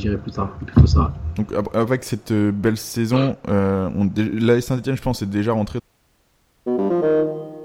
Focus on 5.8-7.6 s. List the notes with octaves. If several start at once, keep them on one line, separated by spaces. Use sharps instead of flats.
B2
G2
F3
D#3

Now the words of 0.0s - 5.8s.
dirais plus ça, plutôt ça. Donc avec cette euh, belle saison, euh, on, la Saint-Etienne, je pense, est déjà rentré